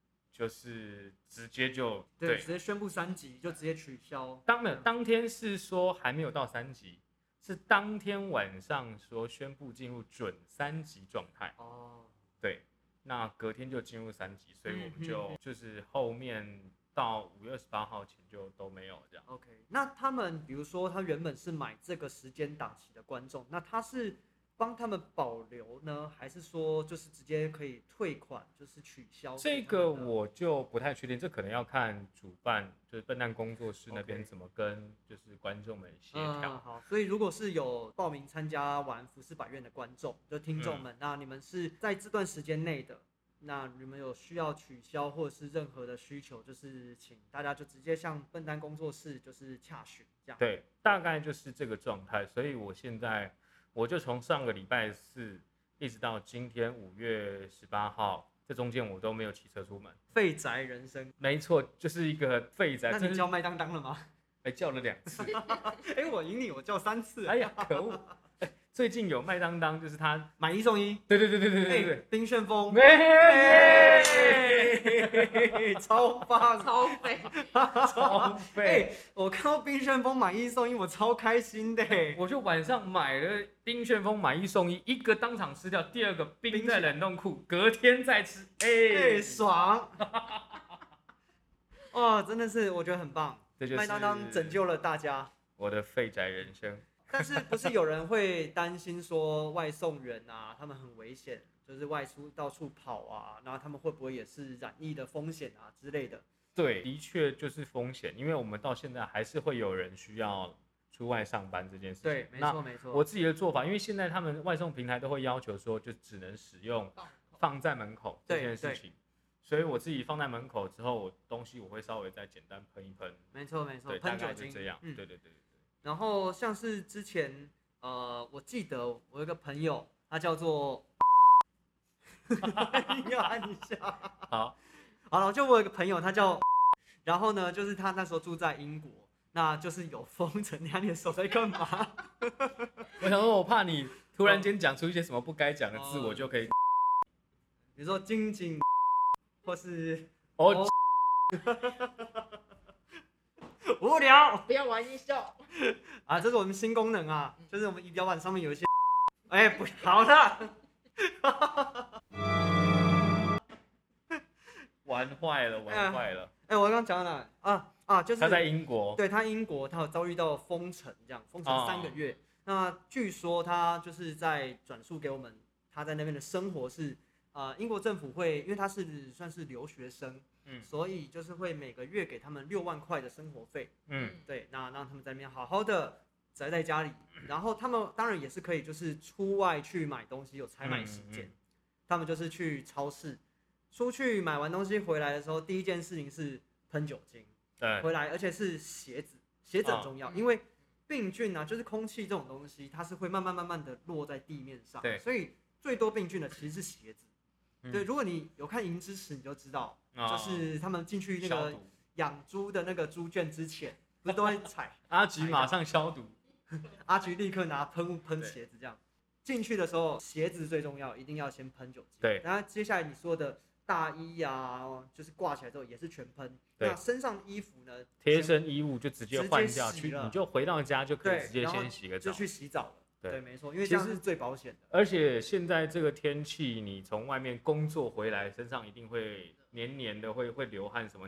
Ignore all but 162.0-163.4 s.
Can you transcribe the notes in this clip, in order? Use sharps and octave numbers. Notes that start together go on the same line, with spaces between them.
G2 D#3 F3 G#3 E5 D6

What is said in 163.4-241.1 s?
玩坏了，玩坏了。哎、我刚刚讲到哪？啊啊，就是他在英国，对他英国，他有遭遇到封城，这样封城三个月。那据说他就是在转述给我们，他在那边的生活是，呃，英国政府会，因为他是算是留学生，嗯。所以就是会每个月给他们六万块的生活费，嗯，对，那让他们在那边好好的宅在家里，然后他们当然也是可以就是出外去买东西，有采买时间，嗯嗯他们就是去超市，出去买完东西回来的时候，第一件事情是喷酒精。对，回来，而且是鞋子，鞋子很重要，哦。因为病菌啊，就是空气这种东西，它是会慢慢慢慢的落在地面上，对。所以最多病菌的其实是鞋子。嗯对，如果你有看《银之匙》，你就知道，哦就是他们进去那个。养猪的那个猪圈之前，不是都会踩， 阿菊马上消毒。阿菊立刻拿喷雾喷鞋子，这样进去的时候，鞋子最重要，一定要先喷酒精。对然后接下来你说的大衣啊，就是挂起来之后也是全喷。对那身上衣服呢？贴身衣物就直接换掉，去你就回到家就可以直接先洗个澡。就去洗澡了。对对，没错，因为这样是最保险的。而且现在这个天气，你从外面工作回来，身上一定会黏黏的，会会流汗什么。